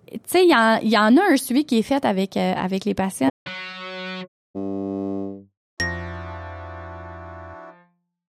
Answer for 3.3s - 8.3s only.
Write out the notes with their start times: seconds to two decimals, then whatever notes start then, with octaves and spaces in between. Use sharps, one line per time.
3.47 F#3
4.55 G2
5.80 F2 F3 D4 E4 F#4 A#6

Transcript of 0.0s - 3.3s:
tu sais, il y, y en a un suivi qui est fait avec, euh, avec les patients.